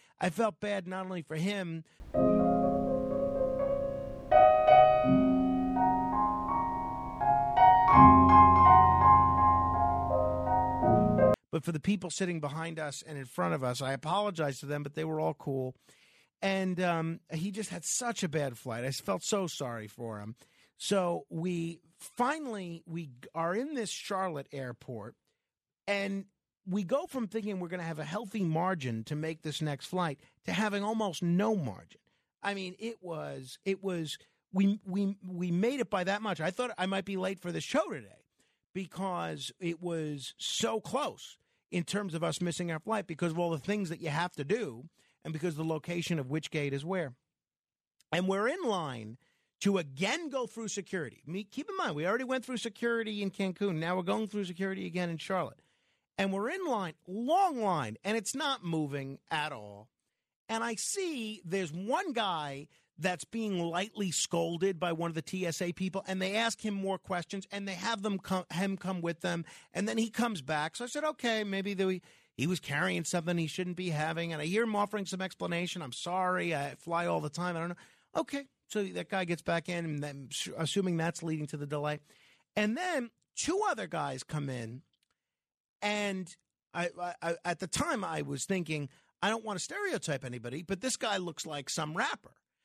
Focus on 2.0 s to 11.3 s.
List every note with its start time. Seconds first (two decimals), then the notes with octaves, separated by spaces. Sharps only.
2.14 C3 F3 G#3 C5 D#5
2.39 C#5 F5
2.63 C#5
2.87 C5
3.11 C#5
3.36 C5
3.59 C#5
4.31 D#5 F#5
4.67 D#5 F#5
5.03 C3 F#3
5.76 F#5 A#5
6.12 G#5 C6
6.48 A#5 C#6
7.20 F5 G#5
7.57 F#5 A#5
7.88 C#6
7.93 F2 C3 F#3 G#5 C6
8.29 G#5 C6
8.56 C6
8.65 F#5 A#5
9.01 G#5 C6
9.37 G#5 C6
9.74 F5 G#5
10.10 C5 D#5
10.46 F#5 A#5
10.82 A#2 F3 G#3 D#5 F#5
11.18 C5 D#5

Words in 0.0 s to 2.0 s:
I felt bad not only for him,